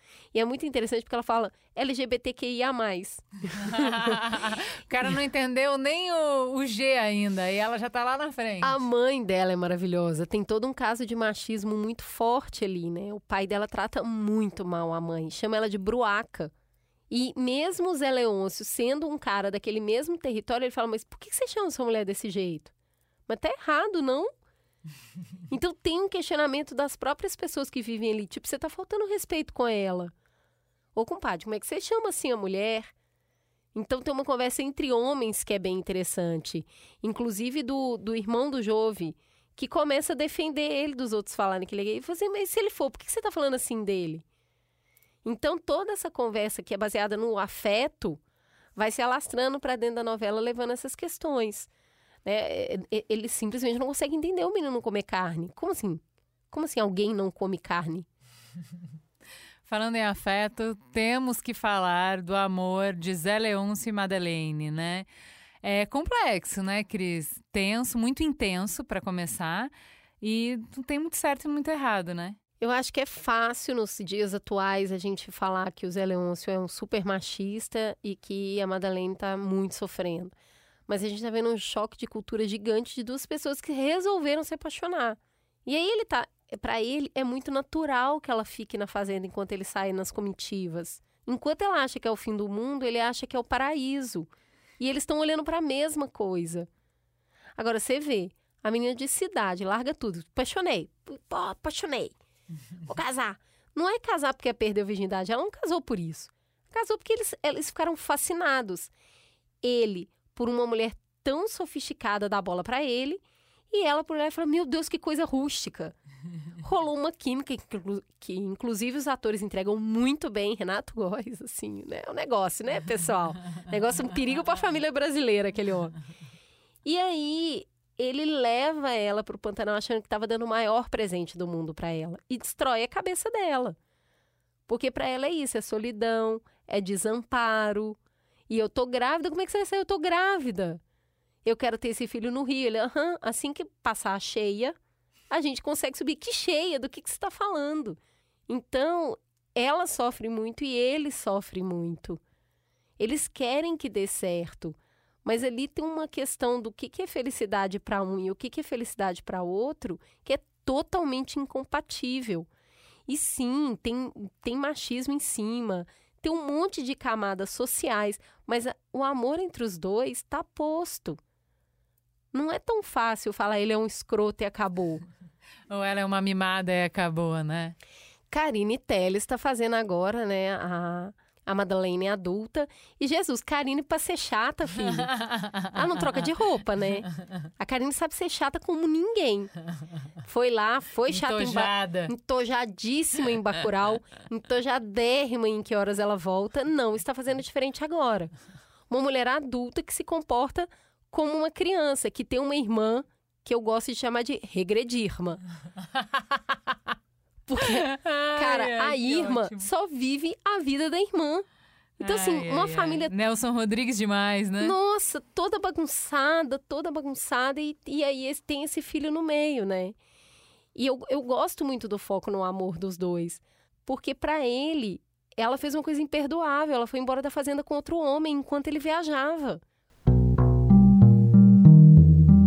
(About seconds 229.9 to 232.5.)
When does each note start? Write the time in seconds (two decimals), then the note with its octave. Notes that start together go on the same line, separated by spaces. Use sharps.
230.07 B1
230.38 B1
230.70 G3
231.01 A#2
231.34 G3
231.65 D#3
231.97 E2
232.28 G3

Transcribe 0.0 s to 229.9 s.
E é muito interessante porque ela fala LGBTQIA. o cara não entendeu nem o, o, G ainda, e ela já tá lá na frente. A mãe dela é maravilhosa. Tem todo um caso de machismo muito forte ali, né? O pai dela trata muito mal a mãe, chama ela de bruaca. E mesmo o Zé Leôncio, sendo um cara daquele mesmo território, ele fala: Mas por que você chama sua mulher desse jeito? Mas tá errado, não? Então tem um questionamento das próprias pessoas que vivem ali. Tipo, você tá faltando respeito com ela. Ô, compadre, como é que você chama assim a mulher? Então tem uma conversa entre homens que é bem interessante. Inclusive do, do irmão do Jove, que começa a defender ele dos outros falarem que ele é gay. E fala assim, mas se ele for, por que você tá falando assim dele? Então toda essa conversa que é baseada no afeto vai se alastrando para dentro da novela, levando essas questões. Né? Ele simplesmente não consegue entender o menino não comer carne. Como assim? Como assim alguém não come carne? Falando em afeto, temos que falar do amor de Zé Leôncio e Madeleine, né? É complexo, né, Cris? Tenso, muito intenso para começar. E não tem muito certo e muito errado, né? Eu acho que é fácil nos dias atuais a gente falar que o Zé Leôncio é um super machista e que a Madeleine está muito sofrendo. Mas a gente tá vendo um choque de cultura gigante de duas pessoas que resolveram se apaixonar. E aí ele tá. Para ele, é muito natural que ela fique na fazenda enquanto ele sai nas comitivas. Enquanto ela acha que é o fim do mundo, ele acha que é o paraíso. E eles estão olhando para a mesma coisa. Agora você vê, a menina de cidade larga tudo. Apaixonei. Pô, apaixonei. Vou casar. Não é casar porque perdeu a virgindade. Ela não casou por isso. Casou porque eles, eles ficaram fascinados. Ele por uma mulher tão sofisticada dar bola para ele, e ela por lá fala: Meu Deus, que coisa rústica. Rolou uma química que, inclusive, os atores entregam muito bem. Renato Góes, assim, né? É um negócio, né, pessoal? negócio, um perigo para a família brasileira, aquele homem. E aí, ele leva ela pro Pantanal achando que estava dando o maior presente do mundo para ela e destrói a cabeça dela. Porque para ela é isso, é solidão, é desamparo, e eu tô grávida, como é que você vai sair? Eu tô grávida. Eu quero ter esse filho no Rio. Ele, aham, assim que passar a cheia, a gente consegue subir. Que cheia? Do que, que você está falando? Então, ela sofre muito e ele sofre muito. Eles querem que dê certo, mas ali tem uma questão do que, que é felicidade para um e o que, que é felicidade para outro, que é totalmente incompatível. E sim, tem, tem machismo em cima, tem um monte de camadas sociais, mas o amor entre os dois está posto. Não é tão fácil falar ele é um escroto e acabou. Ou ela é uma mimada e acabou, né? Karine Telles está fazendo agora, né, a, a é adulta. E Jesus, Karine pra ser chata, filho. Ela não troca de roupa, né? A Karine sabe ser chata como ninguém. Foi lá, foi chata Entojada. em entojadíssima em Bacurau, entojadérrima em que horas ela volta. Não, está fazendo diferente agora. Uma mulher adulta que se comporta como uma criança, que tem uma irmã que eu gosto de chamar de regredirma. Porque, cara, ai, a irmã ótimo. só vive a vida da irmã. Então, assim, ai, assim, uma família. Nelson Rodrigues demais, né? Nossa, toda bagunçada, toda bagunçada. E, e aí tem esse filho no meio, né? E eu, eu gosto muito do foco no amor dos dois. Porque para ele, ela fez uma coisa imperdoável. Ela foi embora da fazenda com outro homem enquanto ele viajava.